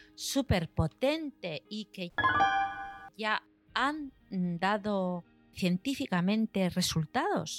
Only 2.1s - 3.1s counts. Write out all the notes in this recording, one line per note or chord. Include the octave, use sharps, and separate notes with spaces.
G#6
C6
F#6
D6
G5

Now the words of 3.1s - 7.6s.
ya han dado científicamente resultados.